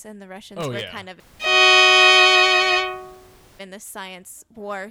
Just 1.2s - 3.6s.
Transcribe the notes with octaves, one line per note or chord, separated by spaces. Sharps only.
F#4 D#5